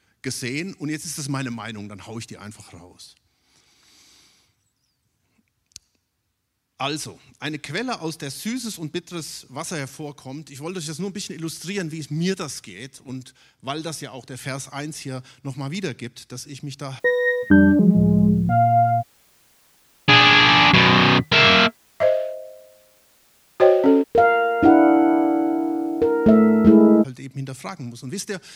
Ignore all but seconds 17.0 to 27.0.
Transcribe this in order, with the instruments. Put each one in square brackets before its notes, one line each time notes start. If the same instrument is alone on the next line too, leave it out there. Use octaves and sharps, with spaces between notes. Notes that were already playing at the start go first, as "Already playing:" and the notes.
[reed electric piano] B4 [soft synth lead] A#6
[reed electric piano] F2 G3 G6 [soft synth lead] D4
[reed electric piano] F3 F#3 [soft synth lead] G#3
[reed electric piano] C#2 A2 F3
[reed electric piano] A#2 [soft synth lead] F5
[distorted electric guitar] D4 G#4
F#2 B2
A#3 E5
[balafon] C5 D#5 E5
F#4 C5 C#5 D#5 G5
C#4 A4
[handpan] A#4 F5
D4 E4 G4 F#5
A#4
A3 E5
G#3 A3 E4 G#4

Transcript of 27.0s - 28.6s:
halt eben hinterfragen muss. Und wisst ihr,